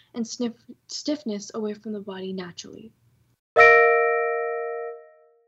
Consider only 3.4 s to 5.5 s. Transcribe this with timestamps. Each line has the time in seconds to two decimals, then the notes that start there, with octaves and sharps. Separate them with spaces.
3.56 A#4 D#5 F5 E6 A#6 D7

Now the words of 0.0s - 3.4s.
and sniff- stiffness away from the body naturally.